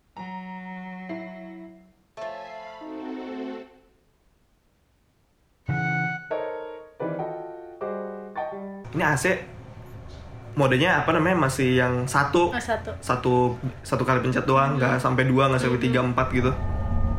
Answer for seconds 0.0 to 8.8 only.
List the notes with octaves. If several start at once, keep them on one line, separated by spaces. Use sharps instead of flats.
F#3 A#5
E4 C7
F3 A3 C#5 E5 G#5
F5 B5 C7
C4 D#4 F#4 A4
A3
C#3 E3 F#5
D#4 A4 A#4 C5 C#5 D#5
D#3 E3 C4 B4 D5
F4 F#4 A4 D#5 G5
G3 F#4 G#4 C5 D#5 D6
D#5 G5 A5 C#6 A6
G3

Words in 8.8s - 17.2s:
Ini AC modenya apa namanya masih yang satu oh, satu satu satu kali pencet doang, nggak sampai dua, nggak sampai tiga empat gitu.